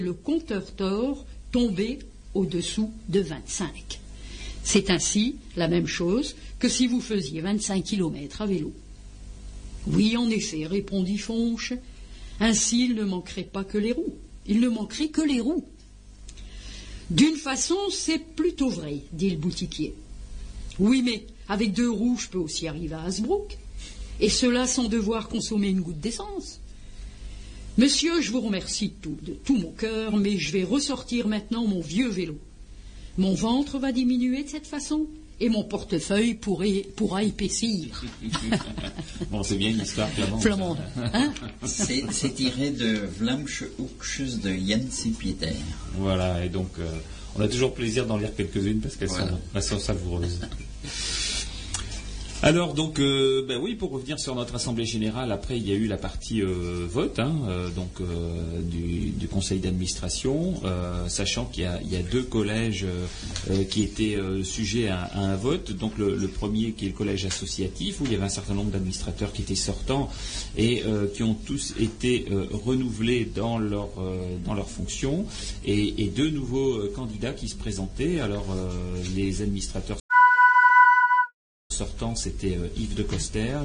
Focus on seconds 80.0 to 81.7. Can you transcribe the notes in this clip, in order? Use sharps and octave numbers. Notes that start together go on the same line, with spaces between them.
B5 F#6